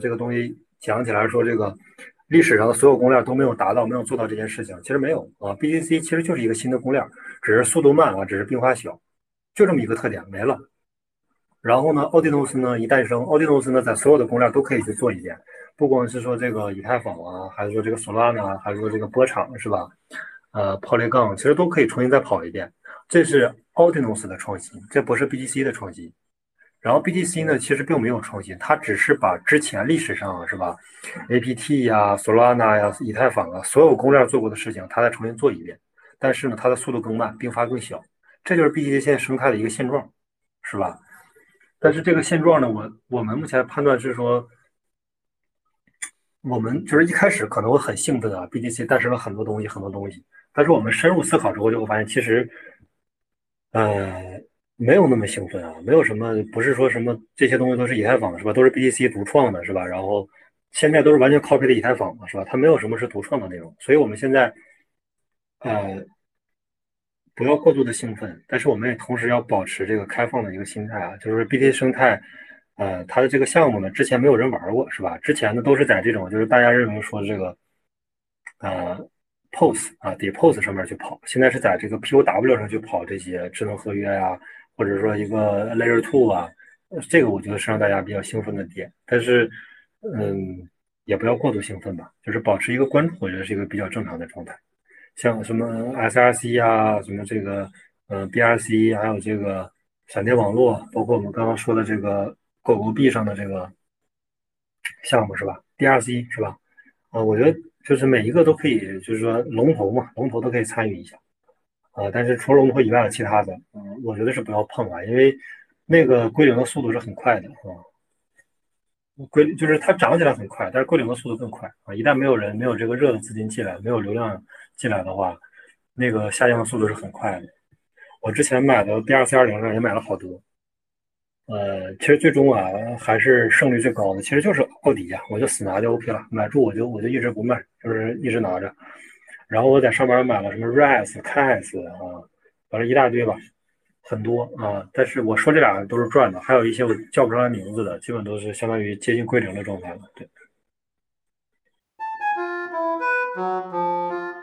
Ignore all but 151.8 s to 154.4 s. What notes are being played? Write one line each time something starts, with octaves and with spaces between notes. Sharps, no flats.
A5
G#5
F4
E4
B4
F#3
F3
F4